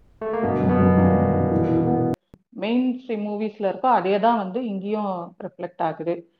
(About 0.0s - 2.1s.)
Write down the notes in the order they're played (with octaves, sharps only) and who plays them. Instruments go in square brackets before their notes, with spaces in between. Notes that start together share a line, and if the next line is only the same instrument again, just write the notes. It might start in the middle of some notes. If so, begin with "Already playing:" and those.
[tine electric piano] A3
A#3
[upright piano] G1 [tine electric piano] B2 B3
[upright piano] F#2
[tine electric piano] B2 B3
[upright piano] F#2
[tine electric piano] A#2 A#3 [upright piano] D#3
[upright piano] F#2
D#3
E3
E3
B3